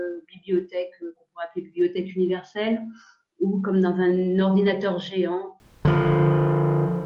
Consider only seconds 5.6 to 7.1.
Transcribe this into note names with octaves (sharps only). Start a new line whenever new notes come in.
D3 F3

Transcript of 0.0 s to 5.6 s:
bibliothèque qu'on pourrait appeler bibliothèque universelle ou comme dans un ordinateur géant.